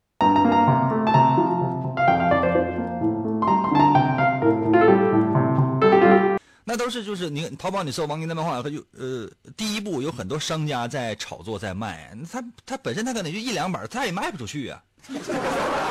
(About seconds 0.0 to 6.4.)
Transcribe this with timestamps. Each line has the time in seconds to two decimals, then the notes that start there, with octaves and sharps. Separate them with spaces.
0.21 G2 A#5
0.36 A#5
0.45 A#3
0.52 A#5
0.68 C3
0.91 A3
1.07 A5
1.14 C3 A#5
1.38 F3
1.61 C3
1.84 C3
1.97 F5
2.08 F2 G5
2.20 F5
2.31 F2 D5
2.43 C5
2.55 F3 C5
2.78 A#3
3.01 A2
3.24 A3
3.42 C6
3.48 G3 A#5
3.64 C6
3.71 D3 A5
3.80 A#5
3.95 C3 G5
4.18 C3 F5
4.42 A2 A#4
4.65 A2
4.73 F4
4.81 A4
4.88 G3 G4
5.12 A2
5.35 C3
5.58 C3
5.82 G3 A4
5.92 G4
6.01 G3 F4
6.11 G4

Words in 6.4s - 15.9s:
那都是就是你淘宝你搜王银的漫画，他就呃第一部有很多商家在炒作在卖，他他本身他可能就一两本，他也卖不出去啊，